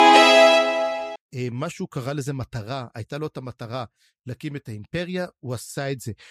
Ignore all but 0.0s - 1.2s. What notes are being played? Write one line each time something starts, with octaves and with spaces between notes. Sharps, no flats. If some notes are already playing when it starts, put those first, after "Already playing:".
Already playing: C4 E4 G#4
E5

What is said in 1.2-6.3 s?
אה, מה שהוא קרא לזה מטרה. הייתה לו את המטרה להקים את האימפריה הוא עשה את זה.